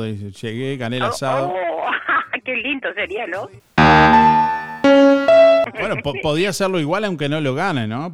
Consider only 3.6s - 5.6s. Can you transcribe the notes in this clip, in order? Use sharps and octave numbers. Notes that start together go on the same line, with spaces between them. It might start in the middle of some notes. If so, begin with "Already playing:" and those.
D#2
A5
C#4
E5